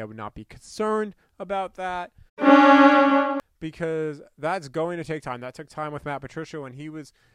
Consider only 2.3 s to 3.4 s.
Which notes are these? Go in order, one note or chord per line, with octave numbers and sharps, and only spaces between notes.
C#4 D4